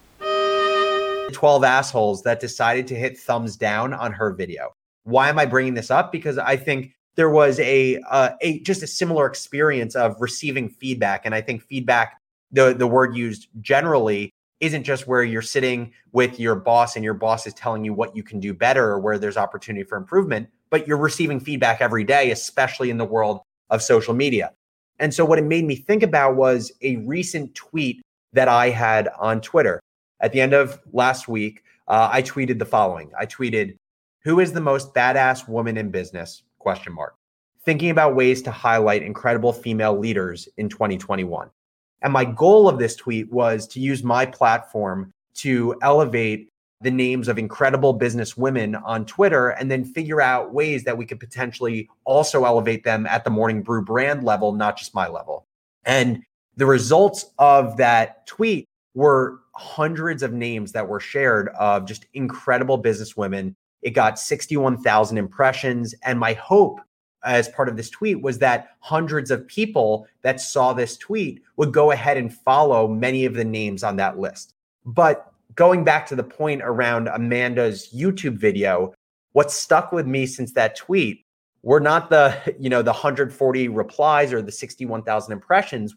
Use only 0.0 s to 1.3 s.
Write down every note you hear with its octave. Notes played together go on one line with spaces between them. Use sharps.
G4 D#5